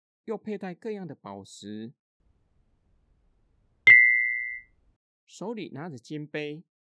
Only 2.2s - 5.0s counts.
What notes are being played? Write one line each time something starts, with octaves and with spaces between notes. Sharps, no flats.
B6 C7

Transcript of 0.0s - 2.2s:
又佩戴各样的宝石，